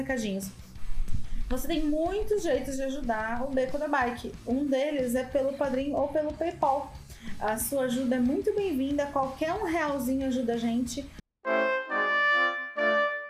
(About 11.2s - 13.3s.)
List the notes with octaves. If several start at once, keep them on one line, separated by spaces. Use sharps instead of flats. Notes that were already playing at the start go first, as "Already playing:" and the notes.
A3 C#4 E4 G4 C5
G#3 C4 D#4 F#4 D5
C4 F4
A3 D4 F4 D5